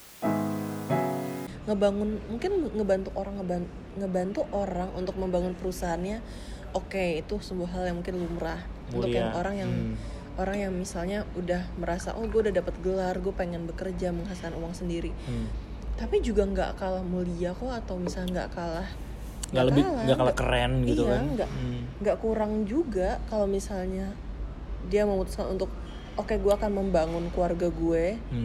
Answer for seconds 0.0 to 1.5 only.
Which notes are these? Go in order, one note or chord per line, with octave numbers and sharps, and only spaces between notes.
G#2 D#3 G#3 B3 E5 G#5
C#3 F#3 B3 E5 G#5